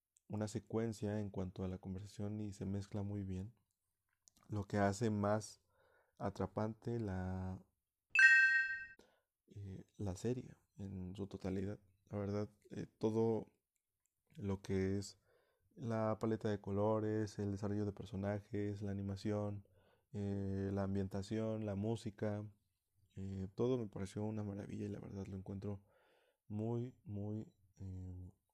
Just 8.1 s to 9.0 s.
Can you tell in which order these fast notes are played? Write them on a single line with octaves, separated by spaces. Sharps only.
E7 G6 A#6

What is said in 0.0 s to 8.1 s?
una secuencia en cuanto a la conversación y se mezcla muy bien, lo que hace más atrapante la,